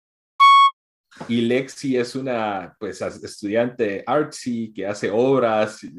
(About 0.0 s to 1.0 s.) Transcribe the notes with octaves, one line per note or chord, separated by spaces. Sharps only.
C#6